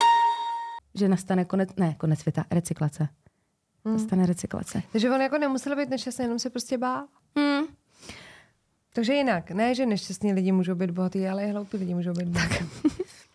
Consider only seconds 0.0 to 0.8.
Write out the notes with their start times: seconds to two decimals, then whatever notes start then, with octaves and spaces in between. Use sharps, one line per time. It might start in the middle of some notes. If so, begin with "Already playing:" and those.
0.01 A#5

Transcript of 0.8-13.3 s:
že nastane konec, ne, konec světa, recyklace. Nastane recyklace. Takže on jako nemusel být nešťastný, jenom se prostě bál. Hmm. Takže jinak, ne, že nešťastní lidi můžou být bohatý, ale i hloupí lidi můžou být bohatý.